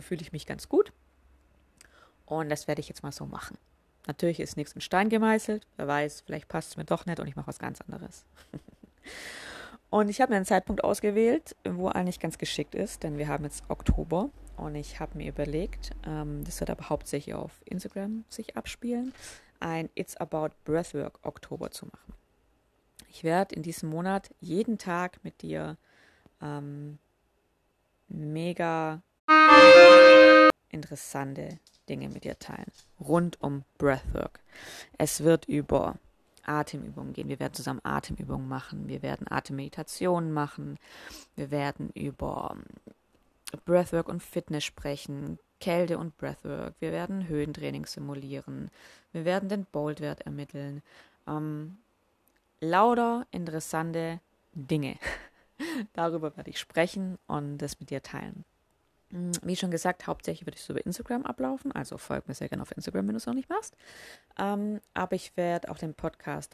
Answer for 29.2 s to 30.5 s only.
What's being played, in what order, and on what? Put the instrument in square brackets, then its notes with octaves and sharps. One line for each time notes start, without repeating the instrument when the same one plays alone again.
[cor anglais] D#4
[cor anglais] D4 [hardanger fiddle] C5
[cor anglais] D#4
F4
D#4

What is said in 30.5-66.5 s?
interessante Dinge mit dir teilen, rund um Breathwork. Es wird über Atemübungen gehen. Wir werden zusammen Atemübungen machen. Wir werden Atemmeditationen machen. Wir werden über Breathwork und Fitness sprechen, Kälte und Breathwork. Wir werden Höhentraining simulieren. Wir werden den Boldwert ermitteln. Ähm, lauter interessante Dinge. Darüber werde ich sprechen und das mit dir teilen. Hm, wie schon gesagt, hauptsächlich würde ich so über Instagram ablaufen, also folg mir sehr gerne auf Instagram, wenn du es noch nicht machst. Ähm, aber ich werde auch den Podcast